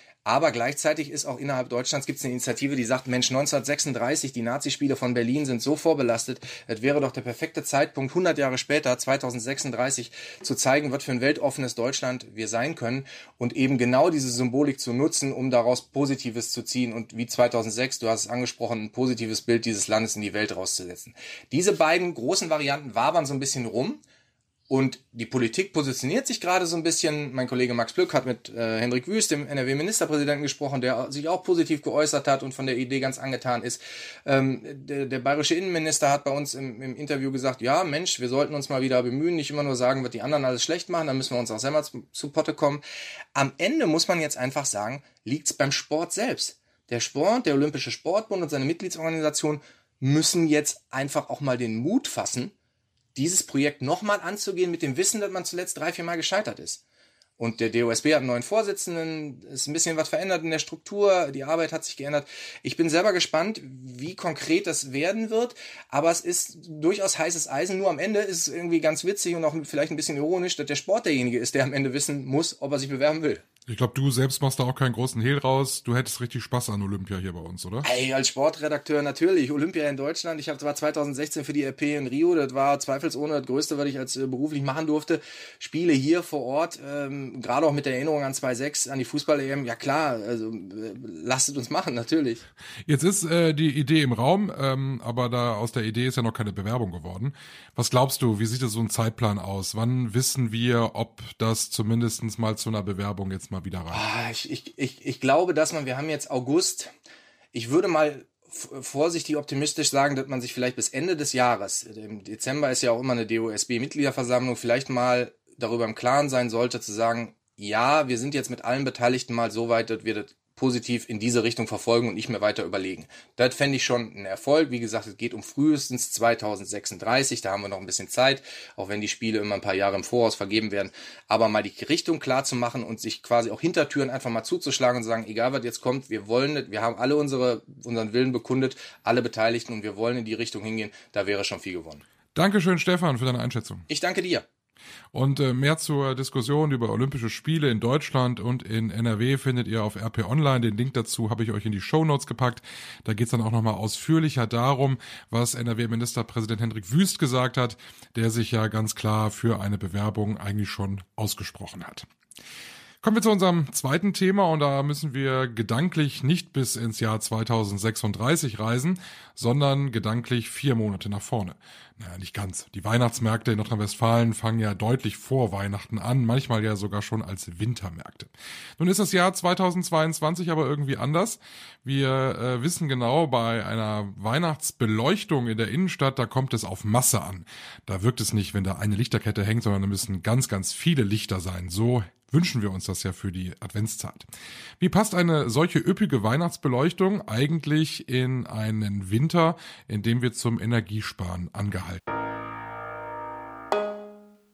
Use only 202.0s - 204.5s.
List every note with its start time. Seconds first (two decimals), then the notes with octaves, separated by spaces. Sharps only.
202.07 A1 A#4
203.72 G#3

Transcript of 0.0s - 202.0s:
Aber gleichzeitig ist auch innerhalb Deutschlands gibt es eine Initiative, die sagt, Mensch, 1936, die Nazispiele von Berlin sind so vorbelastet, das wäre doch der perfekte Zeitpunkt, 100 Jahre später, 2036, zu zeigen, was für ein weltoffenes Deutschland wir sein können und eben genau diese Symbolik zu nutzen, um daraus Positives zu ziehen und wie 2006, du hast es angesprochen, ein positives Bild dieses Landes in die Welt rauszusetzen. Diese beiden großen Varianten wabern so ein bisschen rum. Und die Politik positioniert sich gerade so ein bisschen. Mein Kollege Max Plück hat mit äh, Hendrik Wüst, dem NRW-Ministerpräsidenten, gesprochen, der sich auch positiv geäußert hat und von der Idee ganz angetan ist. Ähm, der, der bayerische Innenminister hat bei uns im, im, Interview gesagt, ja, Mensch, wir sollten uns mal wieder bemühen, nicht immer nur sagen, was die anderen alles schlecht machen, dann müssen wir uns auch selber zu, zu Potte kommen. Am Ende muss man jetzt einfach sagen, liegt's beim Sport selbst. Der Sport, der Olympische Sportbund und seine Mitgliedsorganisation müssen jetzt einfach auch mal den Mut fassen, dieses Projekt nochmal anzugehen mit dem Wissen, dass man zuletzt drei, vier Mal gescheitert ist. Und der DOSB hat einen neuen Vorsitzenden, ist ein bisschen was verändert in der Struktur, die Arbeit hat sich geändert. Ich bin selber gespannt, wie konkret das werden wird, aber es ist durchaus heißes Eisen. Nur am Ende ist es irgendwie ganz witzig und auch vielleicht ein bisschen ironisch, dass der Sport derjenige ist, der am Ende wissen muss, ob er sich bewerben will. Ich glaube, du selbst machst da auch keinen großen Hehl raus. Du hättest richtig Spaß an Olympia hier bei uns, oder? Ey, als Sportredakteur natürlich. Olympia in Deutschland. Ich habe zwar 2016 für die RP in Rio, das war zweifelsohne das Größte, was ich als äh, beruflich machen durfte. Spiele hier vor Ort, ähm, gerade auch mit der Erinnerung an 2.6, an die Fußball-EM. Ja klar, also äh, lasst uns machen, natürlich. Jetzt ist äh, die Idee im Raum, ähm, aber da aus der Idee ist ja noch keine Bewerbung geworden. Was glaubst du, wie sieht so ein Zeitplan aus? Wann wissen wir, ob das zumindestens mal zu einer Bewerbung jetzt mal mal wieder rein? Ah, ich, ich, ich, ich glaube, dass man, wir haben jetzt August. Ich würde mal vorsichtig optimistisch sagen, dass man sich vielleicht bis Ende des Jahres, im Dezember ist ja auch immer eine DOSB-Mitgliederversammlung, vielleicht mal darüber im Klaren sein sollte, zu sagen, ja, wir sind jetzt mit allen Beteiligten mal so weit, dass wir das positiv in diese Richtung verfolgen und nicht mehr weiter überlegen. Das fände ich schon ein Erfolg. Wie gesagt, es geht um frühestens 2036, da haben wir noch ein bisschen Zeit, auch wenn die Spiele immer ein paar Jahre im Voraus vergeben werden. Aber mal die Richtung klar zu machen und sich quasi auch Hintertüren einfach mal zuzuschlagen und zu sagen, egal was jetzt kommt, wir wollen, wir haben alle unsere, unseren Willen bekundet, alle Beteiligten und wir wollen in die Richtung hingehen, da wäre schon viel gewonnen. Dankeschön, Stefan, für deine Einschätzung. Ich danke dir. Und äh, mehr zur Diskussion über Olympische Spiele in Deutschland und in NRW findet ihr auf RP Online. Den Link dazu habe ich euch in die Show Notes gepackt. Da geht's dann auch nochmal ausführlicher darum, was NRW-Ministerpräsident Hendrik Wüst gesagt hat, der sich ja ganz klar für eine Bewerbung eigentlich schon ausgesprochen hat. Kommen wir zu unserem zweiten Thema und da müssen wir gedanklich nicht bis ins Jahr 2036 reisen, sondern gedanklich vier Monate nach vorne. Naja, nicht ganz. Die Weihnachtsmärkte in Nordrhein-Westfalen fangen ja deutlich vor Weihnachten an, manchmal ja sogar schon als Wintermärkte. Nun ist das Jahr 2022 aber irgendwie anders. Wir äh, wissen genau, bei einer Weihnachtsbeleuchtung in der Innenstadt, da kommt es auf Masse an. Da wirkt es nicht, wenn da eine Lichterkette hängt, sondern da müssen ganz, ganz viele Lichter sein. So wünschen wir uns das ja für die Adventszeit. Wie passt eine solche üppige Weihnachtsbeleuchtung eigentlich in einen Winter, in dem wir zum Energiesparen angehalten